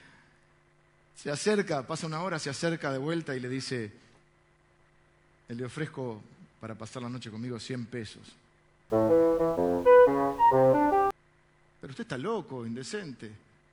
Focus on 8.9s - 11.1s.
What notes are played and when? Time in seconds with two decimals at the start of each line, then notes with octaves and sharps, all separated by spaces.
8.92 A2
9.09 E3
9.40 E3
9.57 F2
9.86 B4
10.07 C#3
10.39 A#5
10.51 C3
10.73 D4
10.91 G4